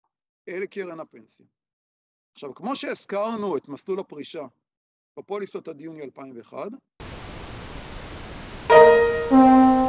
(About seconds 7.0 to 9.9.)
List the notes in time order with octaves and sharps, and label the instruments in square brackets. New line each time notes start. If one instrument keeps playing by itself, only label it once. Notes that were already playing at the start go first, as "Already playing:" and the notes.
[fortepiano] A#4 D#5
[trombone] C4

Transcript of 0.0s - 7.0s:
אל קרן הפנסיה. עכשיו, כמו שהזכרנו את מסלול הפרישה בפוליסות עד יוני 2001,